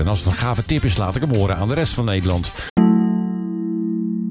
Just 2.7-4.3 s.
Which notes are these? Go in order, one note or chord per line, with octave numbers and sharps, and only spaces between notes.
F#3 A3 E4